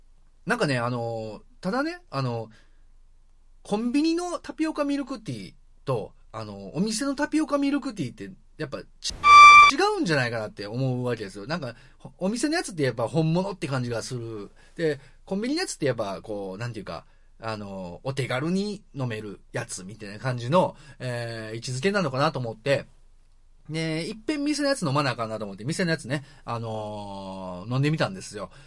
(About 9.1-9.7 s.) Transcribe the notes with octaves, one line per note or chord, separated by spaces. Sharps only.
D6